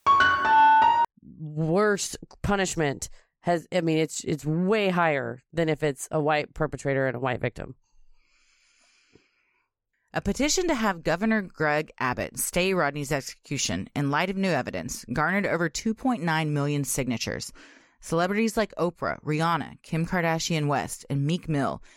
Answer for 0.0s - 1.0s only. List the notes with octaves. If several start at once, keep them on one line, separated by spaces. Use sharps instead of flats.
C#6
F#6
A5
A#5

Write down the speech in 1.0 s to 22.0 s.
worst punishment has i mean it's it's way higher than if it's a white perpetrator and a white victim A petition to have Governor Greg Abbott stay Rodney's execution in light of new evidence garnered over 2.9 million signatures. Celebrities like Oprah, Rihanna, Kim Kardashian West, and Meek Mill